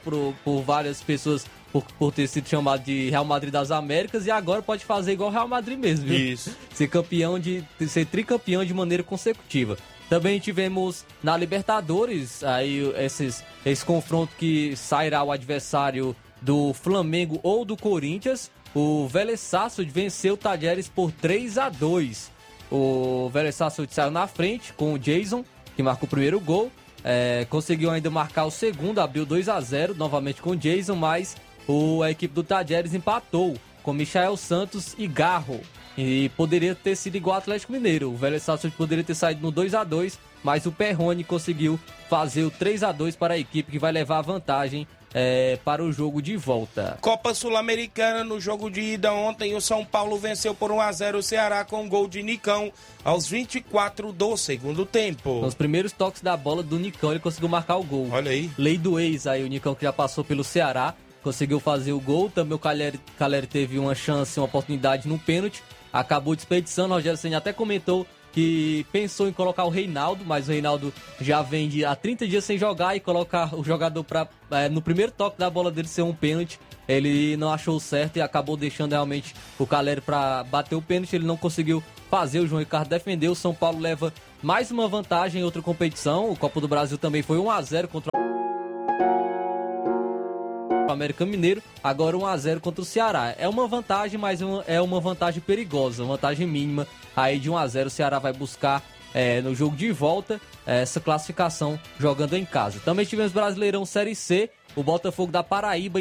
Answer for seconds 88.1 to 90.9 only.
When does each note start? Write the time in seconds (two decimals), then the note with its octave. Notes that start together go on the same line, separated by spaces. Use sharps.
88.13 F#3 A#3 F4 G#5
88.88 G#5
88.99 F#3 A#3 F4 F#5
89.85 F#3 A#3 F4
90.70 F#3 A#3 F4 F#5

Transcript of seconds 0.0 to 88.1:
por, por várias pessoas por, por, ter sido chamado de Real Madrid das Américas e agora pode fazer igual o Real Madrid mesmo, viu? Isso. Ser campeão de ser tricampeão de maneira consecutiva. Também tivemos na Libertadores aí esses, esse confronto que sairá o adversário do Flamengo ou do Corinthians. O Vélez Sarsfield venceu o Talheres por 3 a 2. O Vélez Sarsfield saiu na frente com o Jason, que marcou o primeiro gol. É, conseguiu ainda marcar o segundo, abriu 2 a 0 novamente com o Jason, mas o, a equipe do Tajeres empatou com Michael Santos e Garro. E poderia ter sido igual ao Atlético Mineiro. O Vélez Sarsfield poderia ter saído no 2 a 2 mas o Perrone conseguiu fazer o 3 a 2 para a equipe que vai levar a vantagem é, para o jogo de volta. Copa Sul-Americana, no jogo de ida ontem, o São Paulo venceu por 1 a 0 o Ceará com um gol de Nicão aos 24 do segundo tempo. Nos primeiros toques da bola do Nicão, ele conseguiu marcar o gol. Olha aí. Lei do ex aí, o Nicão que já passou pelo Ceará, conseguiu fazer o gol. Também o Caleri, Caleri teve uma chance, uma oportunidade no pênalti acabou desperdiçando. O Rogério Senna até comentou que pensou em colocar o Reinaldo, mas o Reinaldo já vem de, há 30 dias sem jogar e colocar o jogador para é, no primeiro toque da bola dele ser um pênalti. Ele não achou certo e acabou deixando realmente o Caleri para bater o pênalti. Ele não conseguiu fazer. O João Ricardo defendeu. O São Paulo leva mais uma vantagem em outra competição. O Copa do Brasil também foi 1 a 0 contra